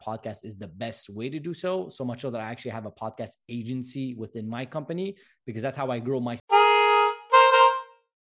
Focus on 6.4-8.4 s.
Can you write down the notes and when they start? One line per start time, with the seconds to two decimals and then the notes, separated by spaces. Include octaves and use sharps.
6.52 G#4 A#4
7.33 A#4 C5
7.52 A#4 C5